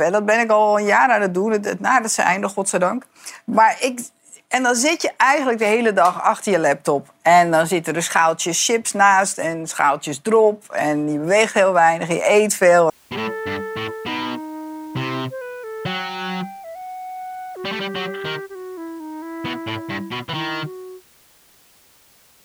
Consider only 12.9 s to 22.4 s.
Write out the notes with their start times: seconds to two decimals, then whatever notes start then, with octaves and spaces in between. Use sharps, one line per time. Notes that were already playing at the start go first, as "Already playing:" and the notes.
13.12 B2 G4
13.17 A2 A4
13.47 G2
13.77 A2
14.06 B2 D#4
14.96 C3 E4
15.31 C5
15.41 B4
15.64 A4
15.86 F#3 G5
16.64 E5
16.75 F#5
17.56 F#4
17.65 G3 G4
17.72 A3
17.80 G3
17.95 F#3
18.25 D#3
18.49 G4
18.55 F#4
18.77 E4
19.00 D#4
19.22 E4
19.45 B2
19.67 A2
19.89 G2
20.11 B2
20.29 E3
20.34 D#3 E4
20.65 F#4